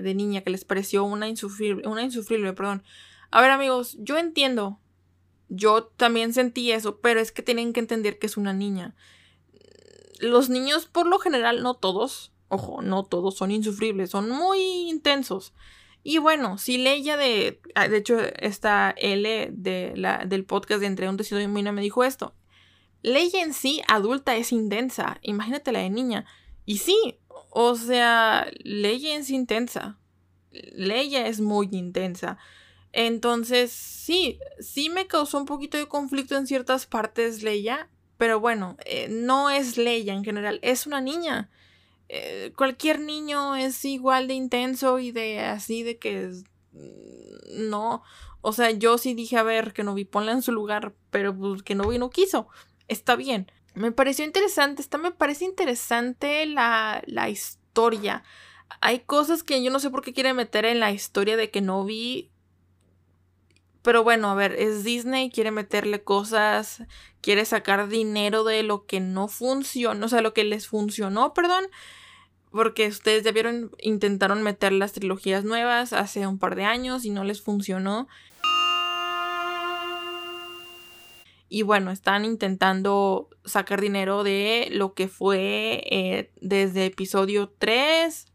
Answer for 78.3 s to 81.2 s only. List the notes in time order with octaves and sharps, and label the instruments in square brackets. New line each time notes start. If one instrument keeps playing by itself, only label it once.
[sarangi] F4 [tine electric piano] D#6 [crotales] F7